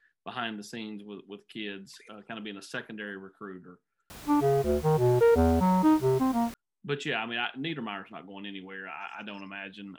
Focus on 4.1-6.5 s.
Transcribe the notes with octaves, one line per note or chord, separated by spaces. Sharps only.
D4
C#3
D2
D#3
B2
A#4
E2
F#3
D#4
C3
C4
A#3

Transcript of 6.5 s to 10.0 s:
But yeah, I mean, I, Niedermeyer's not going anywhere. I, I don't imagine.